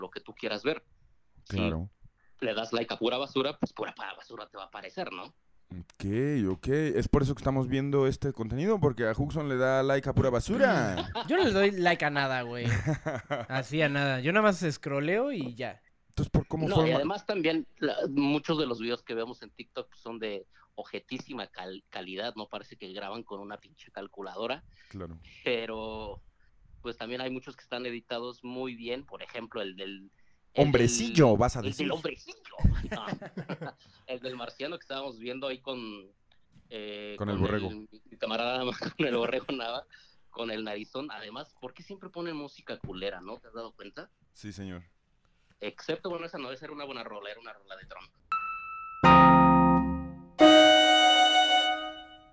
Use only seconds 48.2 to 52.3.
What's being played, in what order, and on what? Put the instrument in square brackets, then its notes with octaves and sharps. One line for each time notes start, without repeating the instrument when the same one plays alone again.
[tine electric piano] E6
D2 F3 C4 F4 A#5 D#6
[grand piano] D#4 [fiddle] F#5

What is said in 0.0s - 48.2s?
lo que tú quieras ver. Claro. Si le das like a pura basura, pues pura basura te va a aparecer, ¿no? Ok, ok. Es por eso que estamos viendo este contenido, porque a Huxon le da like a pura basura. Yo no le doy like a nada, güey. Así a nada. Yo nada más scrolleo y ya. Entonces, ¿por cómo No, forma? y además también la- muchos de los videos que vemos en TikTok son de objetísima cal- calidad, no parece que graban con una pinche calculadora, Claro. pero pues también hay muchos que están editados muy bien, por ejemplo el del... el Hombrecillo, del- vas a el decir. del hombrecillo. No. el del marciano que estábamos viendo ahí con... eh, Con el borrego. mi camarada, con el borrego Nava, con el narizón. Además, ¿por qué siempre ponen música culera, no? ¿Te has dado cuenta? Sí, señor. Excepto, bueno, esa no, esa era una buena rola, era una rola de Tron.